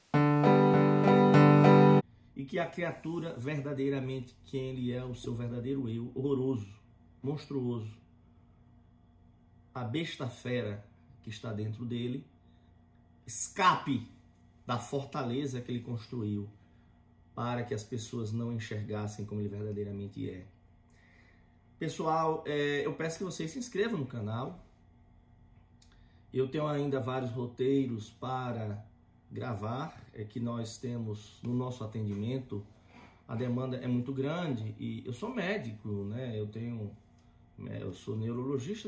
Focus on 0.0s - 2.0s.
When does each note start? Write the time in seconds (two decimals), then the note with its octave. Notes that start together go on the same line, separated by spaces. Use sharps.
0.14 D3
0.44 G3 B3
0.74 D3
1.04 G3 B3
1.34 D3
1.64 G3 B3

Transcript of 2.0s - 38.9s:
e que a criatura verdadeiramente quem ele é, o seu verdadeiro eu, horroroso, monstruoso, a besta fera que está dentro dele escape da fortaleza que ele construiu para que as pessoas não enxergassem como ele verdadeiramente é. Pessoal, é, eu peço que vocês se inscrevam no canal. Eu tenho ainda vários roteiros para gravar, é que nós temos no nosso atendimento. A demanda é muito grande e eu sou médico, né? Eu tenho é, eu sou neurologista,